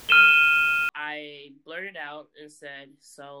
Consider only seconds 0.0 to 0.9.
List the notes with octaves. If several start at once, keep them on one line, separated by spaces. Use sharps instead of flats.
F6 D#7 E7 G7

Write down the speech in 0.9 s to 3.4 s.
I blurted out and said, "So